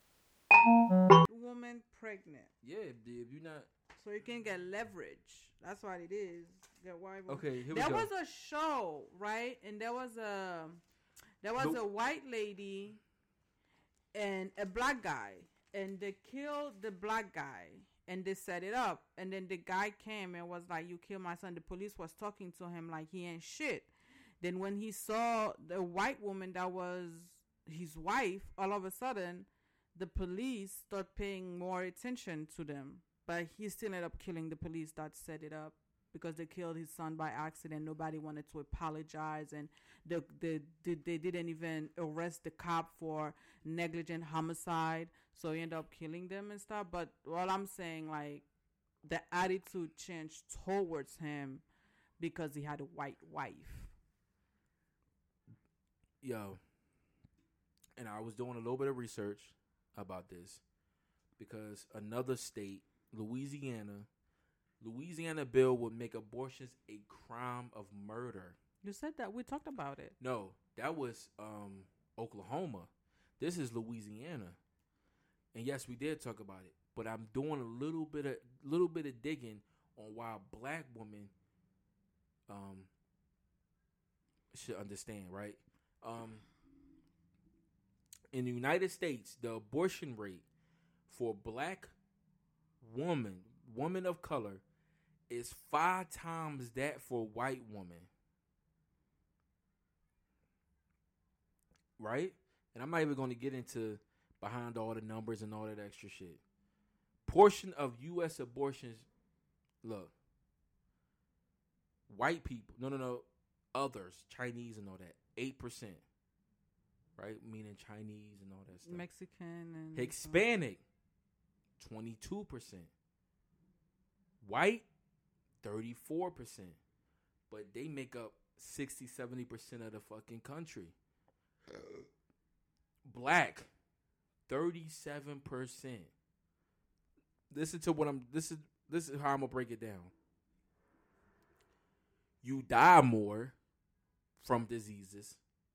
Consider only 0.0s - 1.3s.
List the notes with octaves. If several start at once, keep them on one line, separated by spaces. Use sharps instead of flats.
A5 A#5
A#3
F#3
E3 G4 B5 C#6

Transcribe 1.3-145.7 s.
woman pregnant Yeah, if, you're not so you can get leverage. That's what it is. Get white woman. okay, here there we go. was a show, right? And there was a there was The- a white lady and a black guy, and they killed the black guy, and they set it up. And then the guy came and was like, "You killed my son." The police was talking to him like he ain't shit. Then when he saw the white woman that was his wife, all of a sudden, the police start paying more attention to them. But he still ended up killing the police that set it up because they killed his son by accident. Nobody wanted to apologize, and the, the, the, they didn't even arrest the cop for negligent homicide. So he ended up killing them and stuff. But what I'm saying, like, the attitude changed towards him because he had a white wife. yo, and I was doing a little bit of research about this because another state, Louisiana, Louisiana bill would make abortions a crime of murder. You said that we talked about it. No, that was um, Oklahoma. This is Louisiana, and yes, we did talk about it. But I'm doing a little bit of little bit of digging on why black woman um, should understand, right? Um, in the United States, the abortion rate for black woman, woman of color, is five times that for white woman. Right? And I'm not even going to get into behind all the numbers and all that extra shit. Portion of U.S. abortions, look, white people, no, no, no, others, Chinese and all that, 8%. Right? Meaning Chinese and all that stuff. Mexican and Hispanic, 22%. White, 34%. But they make up 60, 70% of the fucking country. Black, 37%. Listen to what I'm this is this is how I'm gonna break it down. You die more from diseases,